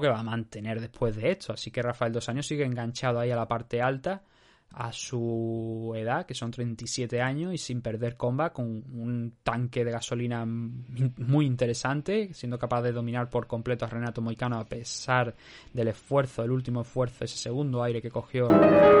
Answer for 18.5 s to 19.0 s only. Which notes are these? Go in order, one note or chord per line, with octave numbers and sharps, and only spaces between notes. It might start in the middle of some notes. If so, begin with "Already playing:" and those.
Already playing: G#2 E3 G3 E5
D#5
D5
G#4